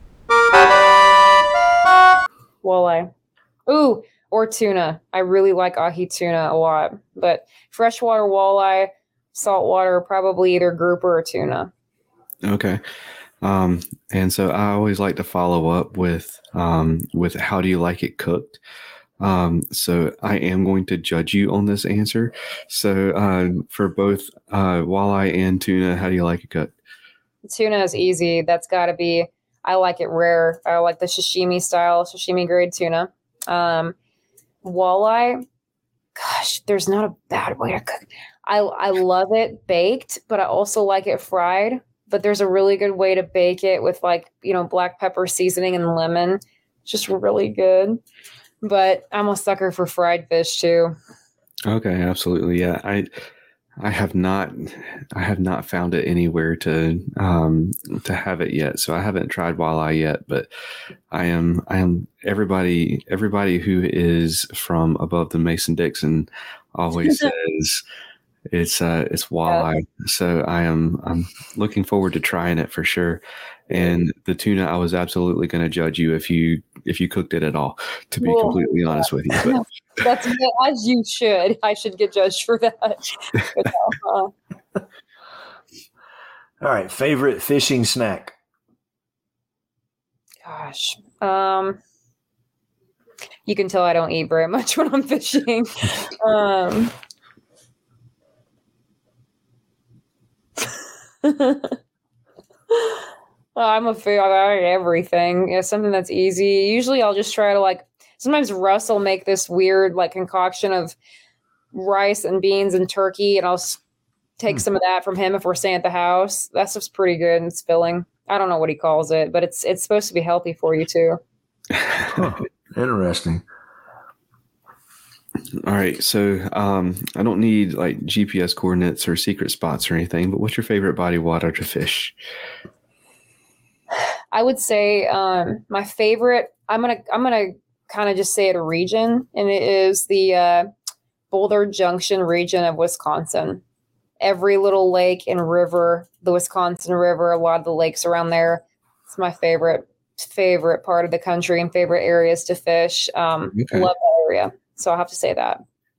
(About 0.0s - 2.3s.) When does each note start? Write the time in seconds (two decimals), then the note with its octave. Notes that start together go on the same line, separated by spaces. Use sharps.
0.30 A#4 D6
0.53 G4 C#5 F#5 A5 B5 D#6
0.70 D5 B5
1.54 F5
1.85 F#5 C#6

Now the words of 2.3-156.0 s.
Walleye. Ooh, or tuna. I really like ahi tuna a lot. But freshwater walleye, saltwater, probably either grouper or tuna. Okay. Um, and so I always like to follow up with um, with how do you like it cooked? Um, so I am going to judge you on this answer. So uh, for both uh, walleye and tuna, how do you like it cooked? Tuna is easy. That's got to be. I like it rare. I like the sashimi style, sashimi grade tuna. Um, walleye, gosh, there's not a bad way to cook. I I love it baked, but I also like it fried. But there's a really good way to bake it with like you know black pepper seasoning and lemon. It's just really good. But I'm a sucker for fried fish too. Okay, absolutely. Yeah, I I have not, I have not found it anywhere to um, to have it yet. So I haven't tried walleye yet, but I am, I am. Everybody, everybody who is from above the Mason Dixon always says it's uh, it's walleye. So I am, I'm looking forward to trying it for sure. And the tuna, I was absolutely going to judge you if you if you cooked it at all. To be Well, completely honest with you, but That's as you should. I should get judged for that. But uh, All right. Favorite fishing snack? gosh, um, you can tell I don't eat very much when I'm fishing. um, I'm a food. I eat everything. Yeah, something that's easy. Usually, I'll just try to like. Sometimes Russ will make this weird like concoction of rice and beans and turkey, and I'll take Hmm. some of that from him if we're staying at the house. That stuff's pretty good and it's filling. I don't know what he calls it, but it's it's supposed to be healthy for you too. Huh, interesting. All right, so um, I don't need like GPS coordinates or secret spots or anything, but what's your favorite body of water to fish? I would say um, my favorite. I'm gonna I'm gonna kind of just say it a region, and it is the uh, Boulder Junction region of Wisconsin. Every little lake and river, the Wisconsin River, a lot of the lakes around there. It's my favorite favorite part of the country and favorite areas to fish. Um, Okay. Love that area, so I'll have to say that.